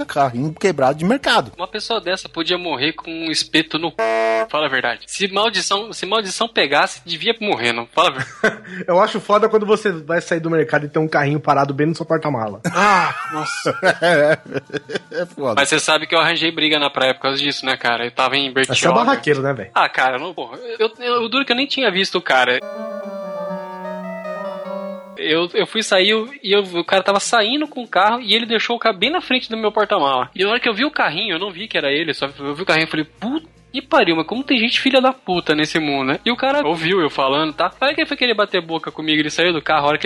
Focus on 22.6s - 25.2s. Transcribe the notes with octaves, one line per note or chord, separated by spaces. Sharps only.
G#3 D5
A3
G#3
G3 D5
F#3
F3
F#3
D#5
E5
F#3 D#5
G3
F#3 D5
G3 C#5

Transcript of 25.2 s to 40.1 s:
Eu, eu fui sair eu- e eu- o cara tava saindo com o carro e ele deixou o carro bem na frente do meu porta-mala. E na hora que eu vi o carrinho, eu não vi que era ele, só eu vi o carrinho e falei, puta. que pariu, mas como tem gente filha da puta nesse mundo, né? E o cara ouviu eu falando, tá? Aí que ele foi querer bater boca comigo, ele saiu do carro, a hora que